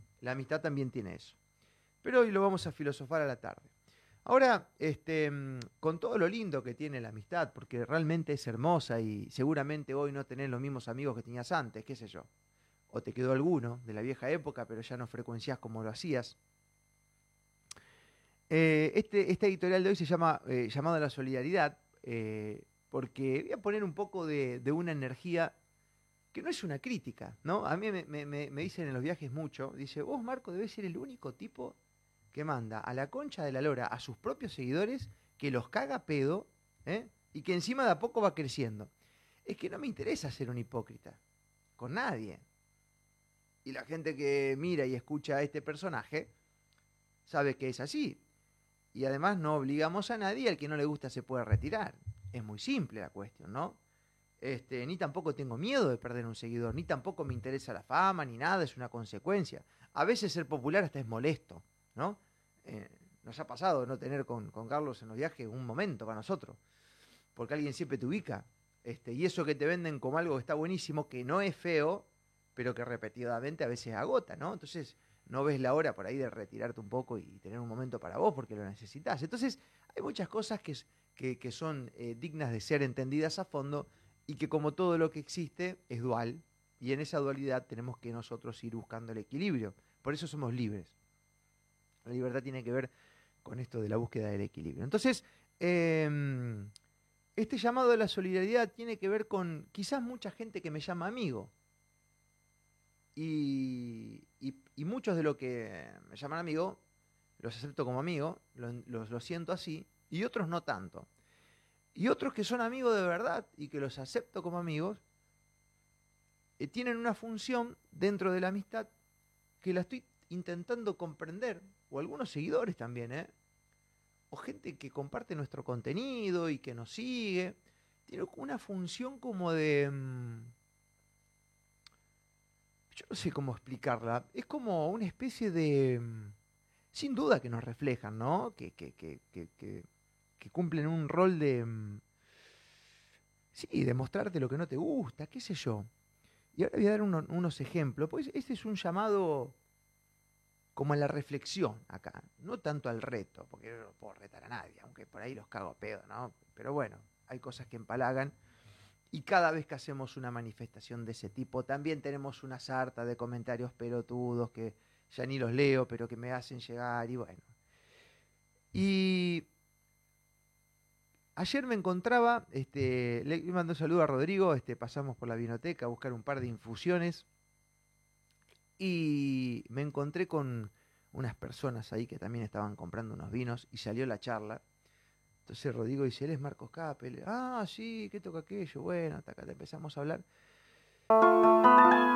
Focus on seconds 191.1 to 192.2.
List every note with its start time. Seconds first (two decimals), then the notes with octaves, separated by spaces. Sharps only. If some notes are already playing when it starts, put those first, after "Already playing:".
Already playing: A3
191.22 F4 C#6
191.43 A3
191.64 B3 B5
191.78 A5
191.85 F4
191.91 G#5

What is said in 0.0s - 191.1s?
la amistad también tiene eso. Pero hoy lo vamos a filosofar a la tarde. Ahora, este, con todo lo lindo que tiene la amistad, porque realmente es hermosa y seguramente hoy no tenés los mismos amigos que tenías antes, qué sé yo. O te quedó alguno de la vieja época, pero ya no frecuencias como lo hacías eh, este, esta editorial de hoy se llama eh, Llamado a la Solidaridad, eh, porque voy a poner un poco de, una energía que no es una crítica, ¿no? A mí me, dicen en los viajes mucho, dice, vos Marco debes ser el único tipo que manda a la concha de la lora a sus propios seguidores, que los caga pedo, y que encima de a poco va creciendo. Es que no me interesa ser un hipócrita, con nadie. Y la gente que mira y escucha a este personaje sabe que es así. Y además no obligamos a nadie, al que no le gusta se puede retirar. Es muy simple la cuestión, ¿no? Este, ni tampoco tengo miedo de perder un seguidor, ni tampoco me interesa la fama, ni nada, es una consecuencia. A veces ser popular hasta es molesto, ¿no? Eh, nos ha pasado no tener con, Carlos en los viajes un momento para nosotros, porque alguien siempre te ubica, este, y eso que te venden como algo que está buenísimo, que no es feo, pero que repetidamente a veces agota, ¿no? Entonces, no ves la hora por ahí de retirarte un poco y tener un momento para vos porque lo necesitas. Entonces, hay muchas cosas que, que, son eh, dignas de ser entendidas a fondo y que como todo lo que existe es dual y en esa dualidad tenemos que nosotros ir buscando el equilibrio. Por eso somos libres. La libertad tiene que ver con esto de la búsqueda del equilibrio. Entonces, eh, este llamado de la solidaridad tiene que ver con quizás mucha gente que me llama amigo. Y, muchos de los que me llaman amigo, los acepto como amigo, los lo, lo siento así, y otros no tanto. Y otros que son amigos de verdad y que los acepto como amigos, eh, tienen una función dentro de la amistad que la estoy intentando comprender, o algunos seguidores también, ¿eh? o gente que comparte nuestro contenido y que nos sigue, tiene una función como de... mm, Yo no sé cómo explicarla, es como una especie de... mm, Sin duda que nos reflejan, ¿no? Que, que, que, que, cumplen un rol de... mm, Sí, de mostrarte lo que no te gusta, qué sé yo. Y ahora voy a dar uno- unos ejemplos, pues este es un llamado como a la reflexión acá, no tanto al reto, porque yo no puedo retar a nadie, aunque por ahí los cago a pedo, ¿no? Pero bueno, hay cosas que empalagan y cada vez que hacemos una manifestación de ese tipo, también tenemos una sarta de comentarios pelotudos que ya ni los leo, pero que me hacen llegar y bueno. Y ayer me encontraba, este, le mando un saludo a Rodrigo, este, pasamos por la vinoteca a buscar un par de infusiones y me encontré con unas personas ahí que también estaban comprando unos vinos y salió la charla. Entonces Rodrigo dice, él es Marcos Capel. Ah, sí, ¿qué toca aquello? Bueno, hasta acá te empezamos a hablar.